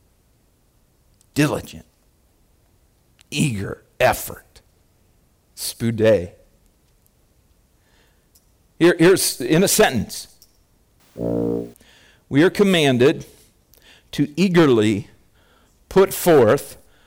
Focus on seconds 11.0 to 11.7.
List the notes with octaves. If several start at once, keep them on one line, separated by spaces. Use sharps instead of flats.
A#1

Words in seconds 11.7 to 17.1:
We are commanded to eagerly put forth